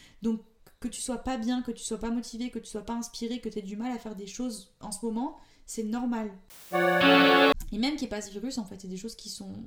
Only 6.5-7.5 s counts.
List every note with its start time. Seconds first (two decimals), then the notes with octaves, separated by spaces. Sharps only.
6.73 F3 C#5 D5 F#5
7.01 F#3 C#4 A4